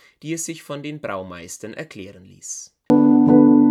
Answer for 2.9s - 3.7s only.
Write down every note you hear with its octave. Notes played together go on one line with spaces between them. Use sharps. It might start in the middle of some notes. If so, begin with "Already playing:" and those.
Already playing: D3 B3 D4 B4
D3 B3 D4 B4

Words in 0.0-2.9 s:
die es sich von den Braumeistern erklären ließ